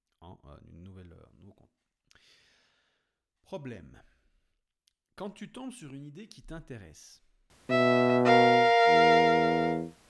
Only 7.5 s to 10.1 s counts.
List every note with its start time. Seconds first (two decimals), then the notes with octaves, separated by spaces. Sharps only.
7.70 B2 E5
8.25 A#4 F5
8.87 E2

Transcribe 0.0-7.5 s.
en euh, une nouvelle, euh, nouveau contenu. Problème. Quand tu tombes sur une idée qui t'intéresse,